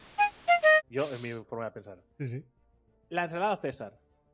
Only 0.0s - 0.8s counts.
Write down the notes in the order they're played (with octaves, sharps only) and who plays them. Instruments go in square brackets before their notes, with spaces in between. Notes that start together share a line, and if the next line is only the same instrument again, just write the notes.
[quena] G#5
F5
D#5